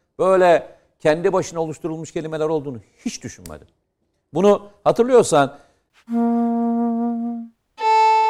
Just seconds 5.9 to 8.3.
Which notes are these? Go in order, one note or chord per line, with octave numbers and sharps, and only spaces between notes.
A#3
A4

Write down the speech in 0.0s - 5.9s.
böyle kendi başına oluşturulmuş kelimeler olduğunu hiç düşünmedim. Bunu hatırlıyorsan